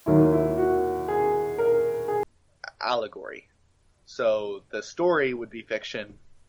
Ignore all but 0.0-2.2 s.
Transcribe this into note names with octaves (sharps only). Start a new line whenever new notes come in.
D#2 D#3 F#3 A#3 E4
E4
F#4
G#4
A#4
G#4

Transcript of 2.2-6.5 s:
allegory. So the story would be fiction,